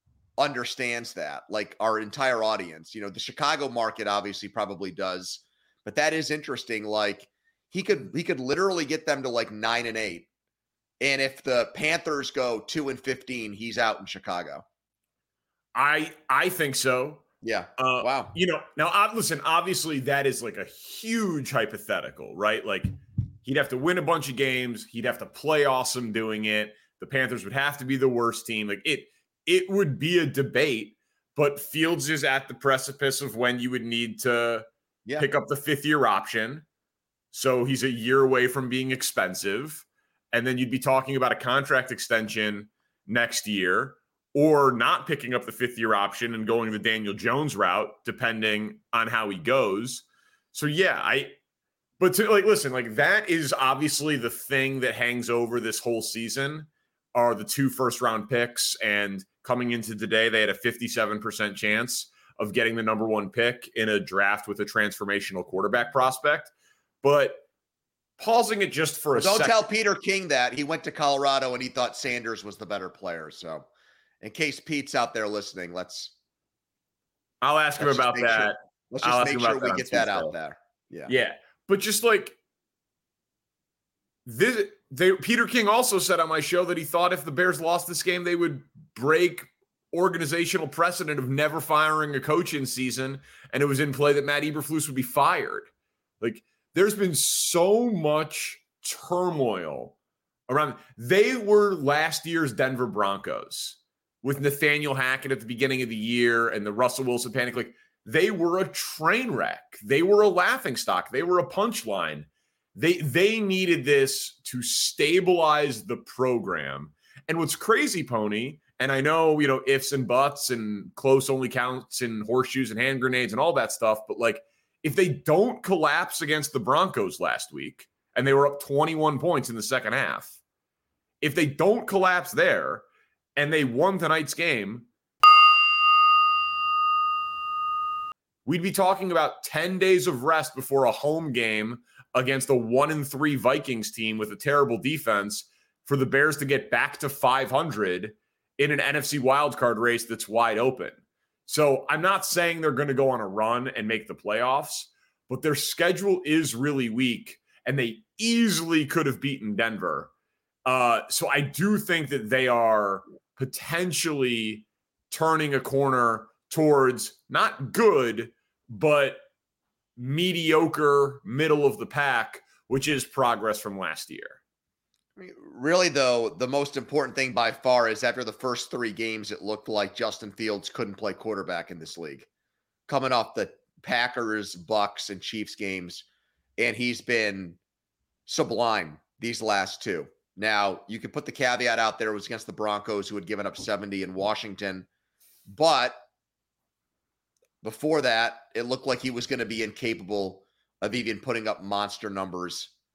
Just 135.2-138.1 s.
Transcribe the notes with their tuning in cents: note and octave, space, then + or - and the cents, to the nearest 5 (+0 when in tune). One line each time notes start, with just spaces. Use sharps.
D#6 -15